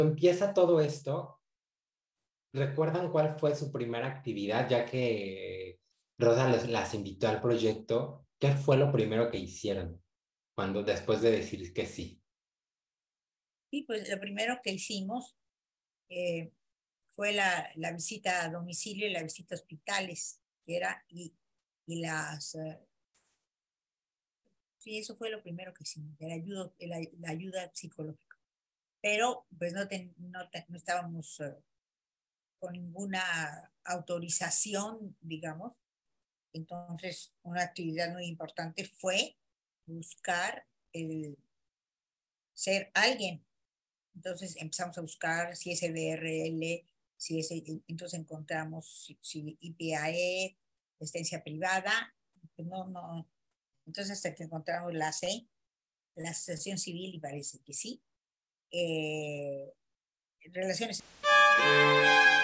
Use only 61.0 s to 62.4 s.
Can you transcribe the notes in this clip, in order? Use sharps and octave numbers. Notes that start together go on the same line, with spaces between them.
D5 G#5
D3 C5
G5 G#5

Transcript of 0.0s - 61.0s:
empieza todo esto, ¿recuerdan cuál fue su primera actividad? Ya que Rosa las invitó al proyecto, ¿qué fue lo primero que hicieron cuando después de decir que sí? Sí, pues lo primero que hicimos eh, fue la, la, visita a domicilio y la visita a hospitales, que era, y y las, eh, Sí, eso fue lo primero que hicimos, la ayuda, la, ayuda psicológica. Pero pues no, no, no, estábamos eh, con ninguna autorización, digamos. Entonces, una actividad muy importante fue buscar el ser alguien. Entonces empezamos a buscar si es BRL, si es, entonces encontramos si, si IPAE, asistencia privada, pues no, no, entonces hasta que encontramos la C, la asociación civil y parece que sí. Eh, Relaciones